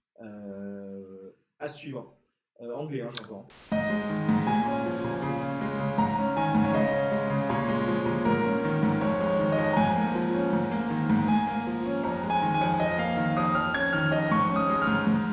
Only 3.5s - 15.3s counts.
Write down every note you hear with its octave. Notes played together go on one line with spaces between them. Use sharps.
G#2 D#5
G#3
D#3
G#2
A#2 G#5
C#4
F3
A#2
C#3
C#4
G#3
C#3
G#2 A#5
C#4
D#3 G#5
G#2
C#5
C#3 D#5
C#4
G#3
C#3
A#2 C#5
G#3
F3
A#2
G#2 A#4
C#4
D#3
G#2
F2 C#5
G#3
C#5
D#3
D#5
F2
A#5
G#2 G#5
A#3
F3
C#4
G#2
A#3
D#3
G#2
G#2 G#5
A#3
F3
C#4
F2 A#5
G#3
G#5
D#3
G#5
F2
F2 D#5
A#3 F5
D#3 F5
F2 D#6
F2 F6
C#4 G#6
D#3 F6
F2 D#5
G#2 C#6
C#4
D#6
G#3
F6
G#2
G#2